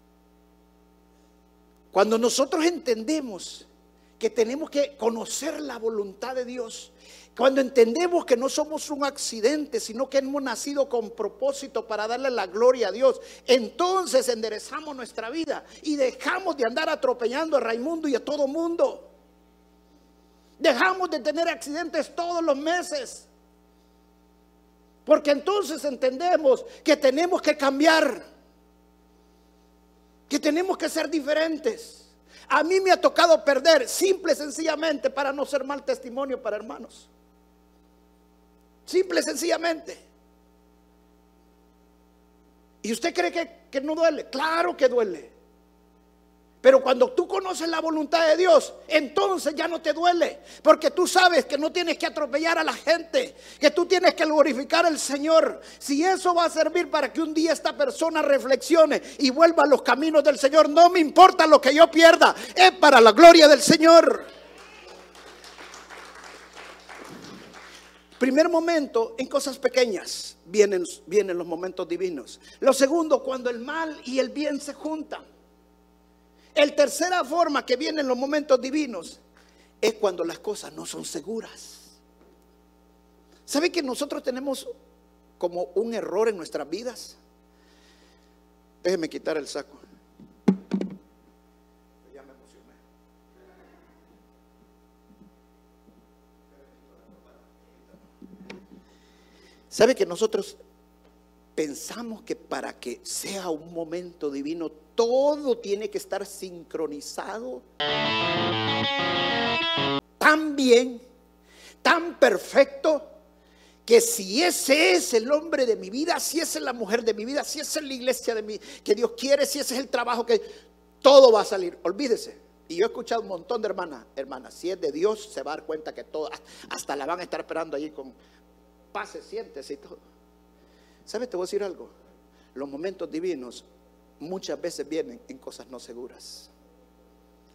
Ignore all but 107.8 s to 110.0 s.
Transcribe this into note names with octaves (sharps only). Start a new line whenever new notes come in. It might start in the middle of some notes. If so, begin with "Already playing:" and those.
Already playing: D3
A3
E4
F3
A2
A2
C#4
C#4
F3
C#4
A#3
E4
E4
C#3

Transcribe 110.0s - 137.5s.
tan bien, tan perfecto, que si ese es el hombre de mi vida, si esa es la mujer de mi vida, si esa es la iglesia de mi, que Dios quiere, si ese es el trabajo que todo va a salir. Olvídese. Y yo he escuchado un montón de hermanas, hermanas, si es de Dios, se va a dar cuenta que todo, hasta la van a estar esperando allí con pase, siéntese y todo. ¿Sabes? Te voy a decir algo. Los momentos divinos muchas veces vienen en cosas no seguras.